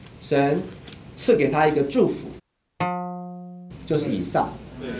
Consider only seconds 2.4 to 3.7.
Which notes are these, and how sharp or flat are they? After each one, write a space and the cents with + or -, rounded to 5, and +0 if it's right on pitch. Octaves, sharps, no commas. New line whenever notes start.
F3 +40